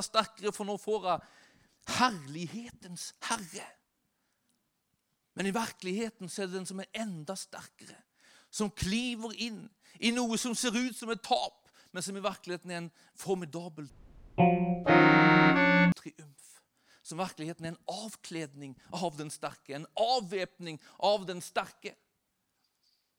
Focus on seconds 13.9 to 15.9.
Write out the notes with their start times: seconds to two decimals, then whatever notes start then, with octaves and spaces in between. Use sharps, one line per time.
14.38 F3 F#3
14.86 D#3 F3 F#3 C#4 D#4
15.54 D4 C#5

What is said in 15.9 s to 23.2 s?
triumf. Som i virkeligheten er en avkledning av den sterke, en avvæpning av den sterke